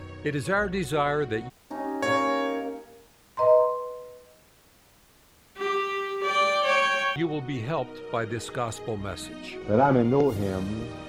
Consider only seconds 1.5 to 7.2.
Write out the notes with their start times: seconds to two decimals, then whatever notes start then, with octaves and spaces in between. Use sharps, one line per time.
1.70 C#4 D#4 G4
2.02 A#3 C#4 A#4 C#5
3.37 B4 D#5 A#5 C6
5.57 G4
6.23 D5 G5
6.64 C#5 G5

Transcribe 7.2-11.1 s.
you will be helped by this gospel message. That I may know him